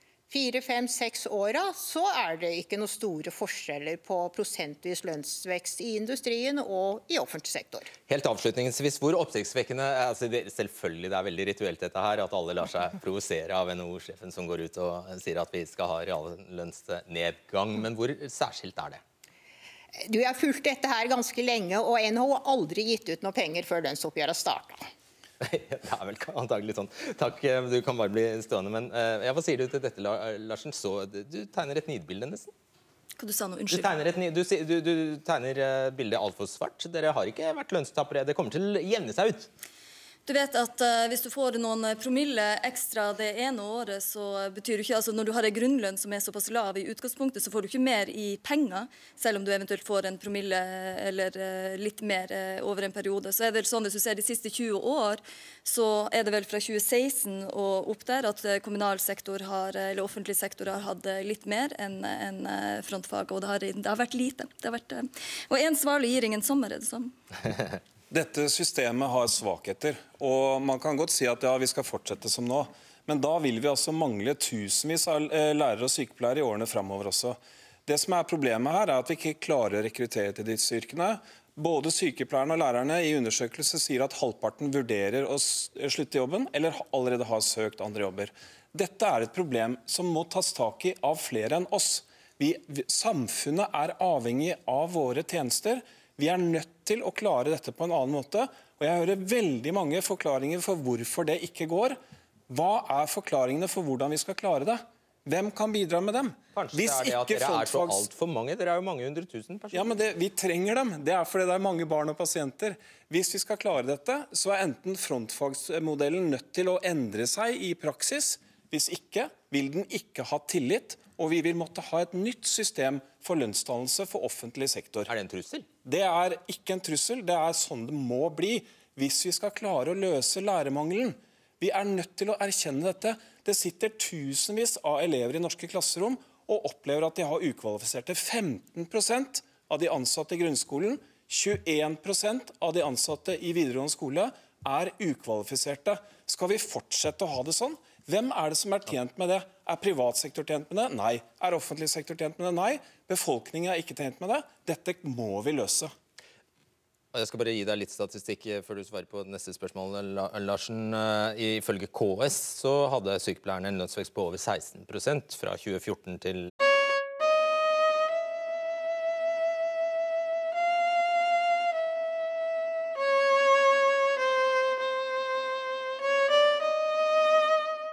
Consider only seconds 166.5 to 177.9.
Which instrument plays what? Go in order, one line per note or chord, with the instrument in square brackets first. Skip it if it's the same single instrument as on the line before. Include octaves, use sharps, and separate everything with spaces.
[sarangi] C#5
D#5
E5
F5
E5
C#5
C5
C5
C#5
D5
D#5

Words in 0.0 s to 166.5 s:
fire, fem, seks åra, så er det ikke noen store forskjeller på prosentvis lønnsvekst i industrien og i offentlig sektor. Helt avslutningsvis, hvor oppsiktsvekkende altså det, Selvfølgelig det er veldig rituelt dette her, at alle lar seg provosere av NHO-sjefen som går ut og sier at vi skal ha reallønnsnedgang, men hvor særskilt er det? Du, Jeg har fulgt dette her ganske lenge, og NHO har aldri gitt ut noe penger før lønnsoppgjøret starta. det er vel antagelig sånn. Takk, eh, du kan bare bli stående. Men uh, hva sier du til dette, Larsen? Så, du tegner et nidbilde, nesten. Hva du sa nå? Unnskyld. Du tegner, et, du, du, du tegner uh, bildet altfor svart. Dere har ikke vært lønnstapere. Det kommer til å jevne seg ut. Du vet at uh, Hvis du får noen promille ekstra det ene året, så betyr det ikke, altså når du har en grunnlønn som er såpass lav i utgangspunktet, så får du ikke mer i penger, selv om du eventuelt får en promille eller uh, litt mer uh, over en periode. Så er det sånn Hvis du ser de siste 20 år, så er det vel fra 2016 og opp der at kommunal sektor har, eller offentlig sektor har hatt litt mer enn en frontfag, og det har, det har, vært lite. Det har vært, og en svale gir ingen sommer, er det sånn. Dette systemet har svakheter, og man kan godt si at ja, vi skal fortsette som nå. Men da vil vi altså mangle tusenvis av eh, lærere og sykepleiere i årene framover også. Det som er Problemet her er at vi ikke klarer å rekruttere til disse yrkene. Både sykepleierne og lærerne i undersøkelse sier at halvparten vurderer å slutte i jobben, eller allerede har søkt andre jobber. Dette er et problem som må tas tak i av flere enn oss. Vi, samfunnet er avhengig av våre tjenester. Vi er nødt til å klare dette på en annen måte. og Jeg hører veldig mange forklaringer for hvorfor det ikke går. Hva er forklaringene for hvordan vi skal klare det? Hvem kan bidra med dem? Kanskje Hvis det er det at dere er så altfor mange? Dere er jo mange hundre tusen personer. Ja, men det, Vi trenger dem. Det er fordi det er mange barn og pasienter. Hvis vi skal klare dette, så er enten frontfagsmodellen nødt til å endre seg i praksis. Hvis ikke vil den ikke ha tillit, og vi vil måtte ha et nytt system for lønnsdannelse for offentlig sektor. Er det en trussel? Det er ikke en trussel, det er sånn det må bli hvis vi skal klare å løse lærermangelen. Vi er nødt til å erkjenne dette. Det sitter tusenvis av elever i norske klasserom og opplever at de har ukvalifiserte. 15% av de ansatte i grunnskolen, 21% av de ansatte i videregående skole er ukvalifiserte. Skal vi fortsette å ha det sånn? Hvem er det som er tjent med det? Er privat sektor tjent med det? Nei. Er offentlig sektor tjent med det? Nei. Befolkningen er ikke tjent med det. Dette må vi løse. Jeg skal bare gi deg litt statistikk eh, før du svarer på neste spørsmål. Larsen, eh, Ifølge KS så hadde sykepleierne en lønnsvekst på over 16% fra 2014 til